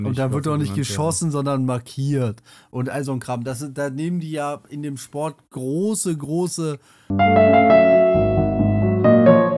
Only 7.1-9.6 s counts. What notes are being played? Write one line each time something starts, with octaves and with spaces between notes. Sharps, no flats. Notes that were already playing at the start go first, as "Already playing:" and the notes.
Already playing: G2
F5
A3
E5
C#4
F5
F#3 E5
F#3
G#1
G#1
G#2
F#3
A#2 D#5
F3 C#5